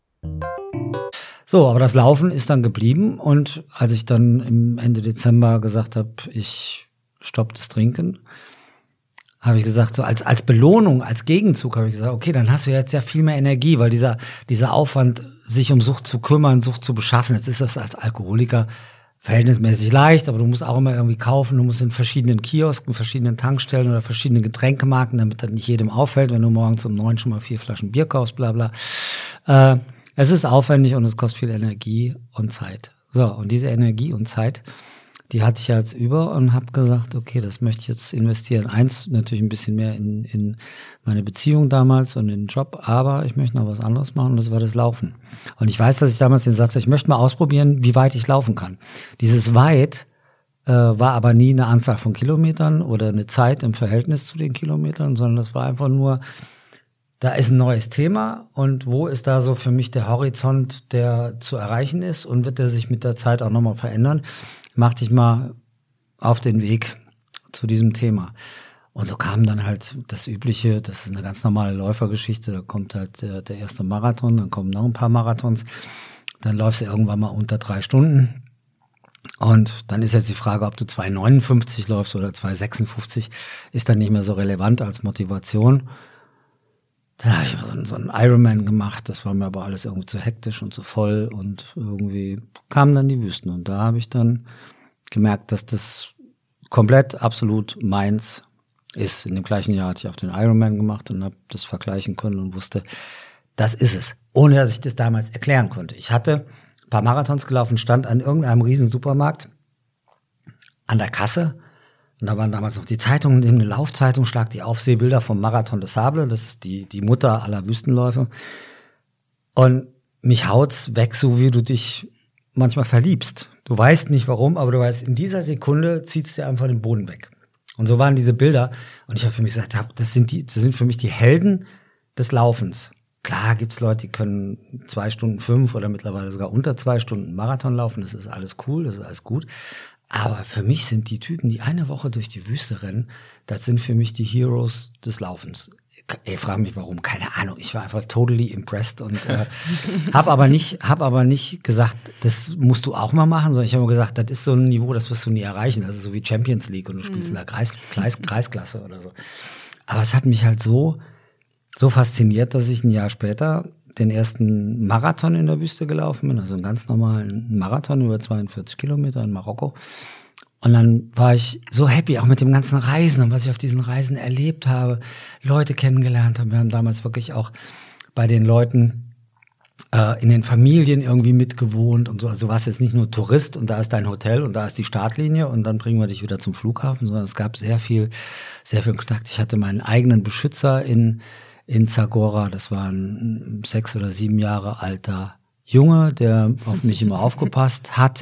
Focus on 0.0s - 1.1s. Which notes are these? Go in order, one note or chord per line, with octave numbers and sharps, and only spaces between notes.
E2 D#3
C5 F5
G4
A2 C3 D4 E4 F4
G4 B4 C#5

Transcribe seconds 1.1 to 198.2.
So, aber das Laufen ist dann geblieben und als ich dann im Ende Dezember gesagt habe, ich stopp das Trinken, habe ich gesagt, so als, als Belohnung, als Gegenzug habe ich gesagt, okay, dann hast du jetzt ja viel mehr Energie, weil dieser, dieser Aufwand, sich um Sucht zu kümmern, Sucht zu beschaffen, jetzt ist das als Alkoholiker verhältnismäßig leicht, aber du musst auch immer irgendwie kaufen. Du musst in verschiedenen Kiosken, verschiedenen Tankstellen oder verschiedenen Getränkemarken, damit das nicht jedem auffällt, wenn du morgens um neun schon mal vier Flaschen Bier kaufst, bla bla. Äh, es ist aufwendig und es kostet viel Energie und Zeit. So, und diese Energie und Zeit die hatte ich ja jetzt über und habe gesagt, okay, das möchte ich jetzt investieren. Eins, natürlich ein bisschen mehr in, in meine Beziehung damals und in den Job, aber ich möchte noch was anderes machen und das war das Laufen. Und ich weiß, dass ich damals den Satz, ich möchte mal ausprobieren, wie weit ich laufen kann. Dieses weit äh, war aber nie eine Anzahl von Kilometern oder eine Zeit im Verhältnis zu den Kilometern, sondern das war einfach nur, da ist ein neues Thema und wo ist da so für mich der Horizont, der zu erreichen ist und wird der sich mit der Zeit auch nochmal verändern mach dich mal auf den Weg zu diesem Thema. Und so kam dann halt das Übliche, das ist eine ganz normale Läufergeschichte, da kommt halt der, der erste Marathon, dann kommen noch ein paar Marathons, dann läufst du irgendwann mal unter drei Stunden. Und dann ist jetzt die Frage, ob du 2,59 läufst oder 2,56, ist dann nicht mehr so relevant als Motivation. Dann habe ich so einen, so einen Ironman gemacht, das war mir aber alles irgendwie zu hektisch und zu voll und irgendwie kamen dann die Wüsten und da habe ich dann gemerkt, dass das komplett absolut meins ist. In dem gleichen Jahr hatte ich auch den Ironman gemacht und habe das vergleichen können und wusste, das ist es, ohne dass ich das damals erklären konnte. Ich hatte ein paar Marathons gelaufen, stand an irgendeinem riesen Supermarkt an der Kasse und da waren damals noch die Zeitungen, eine Laufzeitung schlag die Aufsehbilder vom Marathon des Sable, das ist die, die Mutter aller Wüstenläufe. Und mich haut's weg, so wie du dich manchmal verliebst. Du weißt nicht warum, aber du weißt, in dieser Sekunde zieht's dir einfach den Boden weg. Und so waren diese Bilder. Und ich habe für mich gesagt, das sind die, das sind für mich die Helden des Laufens. Klar gibt's Leute, die können zwei Stunden fünf oder mittlerweile sogar unter zwei Stunden Marathon laufen. Das ist alles cool, das ist alles gut. Aber für mich sind die Typen, die eine Woche durch die Wüste rennen, das sind für mich die Heroes des Laufens. Ich frage mich warum, keine Ahnung. Ich war einfach totally impressed und äh, habe aber nicht, habe aber nicht gesagt, das musst du auch mal machen, sondern ich habe gesagt, das ist so ein Niveau, das wirst du nie erreichen. Das ist so wie Champions League und du spielst mhm. in der Kreis, Kreis, Kreisklasse oder so. Aber es hat mich halt so so fasziniert, dass ich ein Jahr später den ersten Marathon in der Wüste gelaufen bin, also einen ganz normalen Marathon über 42 Kilometer in Marokko. Und dann war ich so happy, auch mit dem ganzen Reisen und was ich auf diesen Reisen erlebt habe, Leute kennengelernt habe. Wir haben damals wirklich auch bei den Leuten äh, in den Familien irgendwie mitgewohnt und so. Also du warst jetzt nicht nur Tourist und da ist dein Hotel und da ist die Startlinie und dann bringen wir dich wieder zum Flughafen, sondern es gab sehr viel, sehr viel Kontakt. Ich hatte meinen eigenen Beschützer in in Zagora. Das war ein sechs oder sieben Jahre alter Junge, der auf mich immer aufgepasst hat.